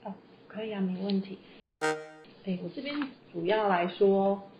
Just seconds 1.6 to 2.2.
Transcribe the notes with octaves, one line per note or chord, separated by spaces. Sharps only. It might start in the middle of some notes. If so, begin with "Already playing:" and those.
D#3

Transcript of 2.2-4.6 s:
哎，我这边主要来说，